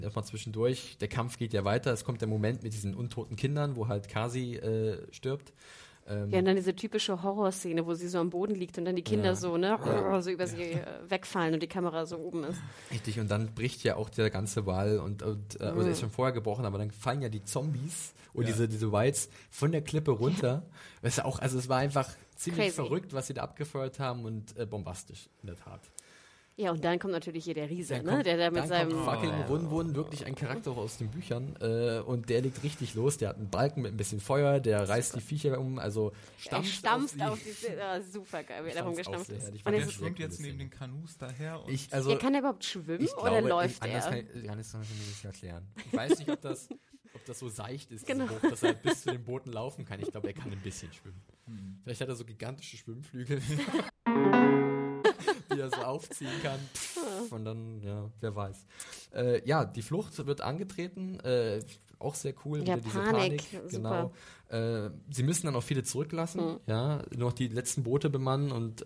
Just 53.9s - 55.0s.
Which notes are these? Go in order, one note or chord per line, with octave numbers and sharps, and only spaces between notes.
A#3
C#3
G3
B3
C#3